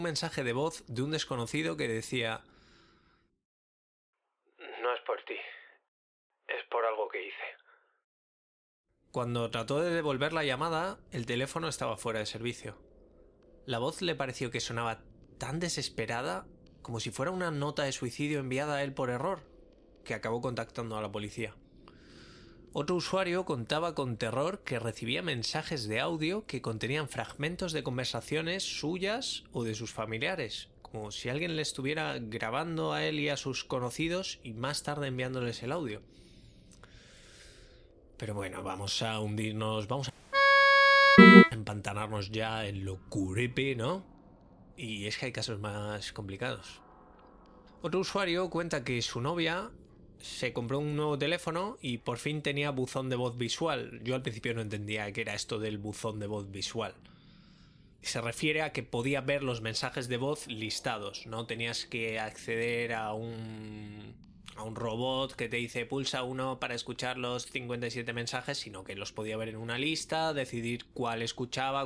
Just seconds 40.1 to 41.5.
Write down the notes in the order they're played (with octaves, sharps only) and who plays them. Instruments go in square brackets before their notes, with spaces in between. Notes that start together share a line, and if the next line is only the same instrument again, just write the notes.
[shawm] C#5
[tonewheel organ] F#3 G3 A#3 [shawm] E4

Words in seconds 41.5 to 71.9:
a empantanarnos ya en lo curepe, ¿no? Y es que hay casos más complicados. Otro usuario cuenta que su novia se compró un nuevo teléfono y por fin tenía buzón de voz visual. Yo al principio no entendía qué era esto del buzón de voz visual. Se refiere a que podía ver los mensajes de voz listados, no tenías que acceder a un a un robot que te dice pulsa uno para escuchar los 57 mensajes, sino que los podía ver en una lista, decidir cuál escuchaba,